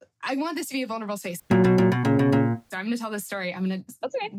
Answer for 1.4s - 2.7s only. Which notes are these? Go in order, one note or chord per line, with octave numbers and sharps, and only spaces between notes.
A#2 F#3
B2
A#2
B2
A#2 C#3
B2
A#2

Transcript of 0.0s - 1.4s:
I want this to be a vulnerable space.